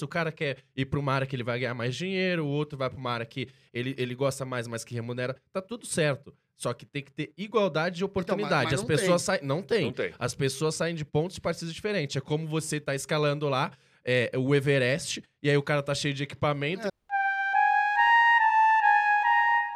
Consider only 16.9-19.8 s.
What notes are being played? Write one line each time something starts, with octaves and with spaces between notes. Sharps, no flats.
G5
G#5
A#5
A5
G#5
A#5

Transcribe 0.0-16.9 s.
O cara quer ir pra uma área que ele vai ganhar mais dinheiro, o outro vai pra uma área que ele, ele gosta mais, mas que remunera. Tá tudo certo. Só que tem que ter igualdade de oportunidade. mas As não pessoas saem. Não tem. Não tem. As pessoas saem de pontos partidos diferentes. É como você tá escalando lá é, o Everest, e aí o cara tá cheio de equipamento É.